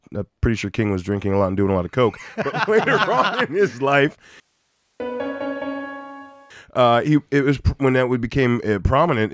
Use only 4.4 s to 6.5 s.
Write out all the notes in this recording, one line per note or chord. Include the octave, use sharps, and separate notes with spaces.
B3 B4
C#4 C#5
C#4 C#5
C#4 C#5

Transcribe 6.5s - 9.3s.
uh, he it was when that would became uh, prominent.